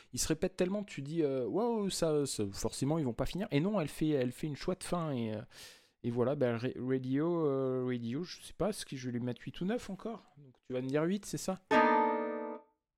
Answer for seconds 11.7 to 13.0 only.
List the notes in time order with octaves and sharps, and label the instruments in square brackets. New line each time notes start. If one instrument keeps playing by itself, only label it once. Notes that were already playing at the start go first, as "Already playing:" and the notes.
[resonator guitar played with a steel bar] A#3 B3 D4 D#4 A4